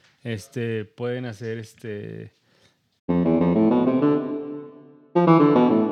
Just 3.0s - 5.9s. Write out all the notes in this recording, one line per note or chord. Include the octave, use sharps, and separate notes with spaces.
F2
E2
F2
A2
B2
C3
D3
F3
E3
D3
B2
A2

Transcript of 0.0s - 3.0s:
Este, pueden hacer este